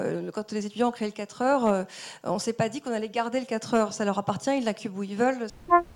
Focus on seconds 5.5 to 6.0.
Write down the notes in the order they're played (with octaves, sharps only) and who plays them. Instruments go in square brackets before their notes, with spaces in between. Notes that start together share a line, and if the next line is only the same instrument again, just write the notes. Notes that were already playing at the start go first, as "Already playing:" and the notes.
[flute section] F4